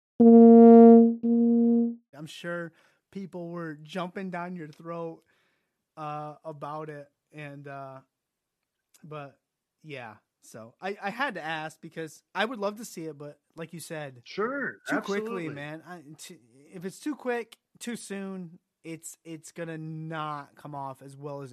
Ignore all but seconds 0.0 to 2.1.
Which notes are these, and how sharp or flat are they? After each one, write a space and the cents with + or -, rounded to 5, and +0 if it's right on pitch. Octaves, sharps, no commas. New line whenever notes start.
A#3 -20
A#3 +10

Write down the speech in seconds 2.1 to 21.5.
I'm sure people were jumping down your throat uh, about it, and uh, but yeah. So I, I had to ask because I would love to see it, but like you said, Sure, too absolutely. quickly, man. I, t- if it's too quick, too soon, it's it's gonna not come off as well as